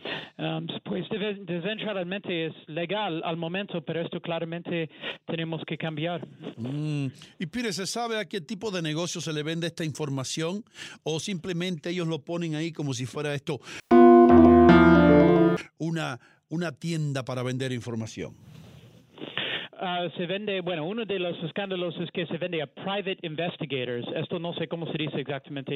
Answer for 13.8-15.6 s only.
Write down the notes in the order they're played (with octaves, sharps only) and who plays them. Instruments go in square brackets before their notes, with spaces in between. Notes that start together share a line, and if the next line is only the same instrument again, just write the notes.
[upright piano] B3 [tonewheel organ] F4
[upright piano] E2 [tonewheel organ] F4
[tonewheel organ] E4
F4
[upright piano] F3 [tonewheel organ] E4
[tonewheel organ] D4
[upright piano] D3
[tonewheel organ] E4
F4
E4